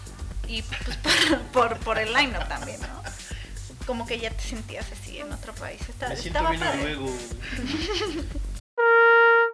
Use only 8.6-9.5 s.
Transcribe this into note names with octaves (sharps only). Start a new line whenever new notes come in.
A#4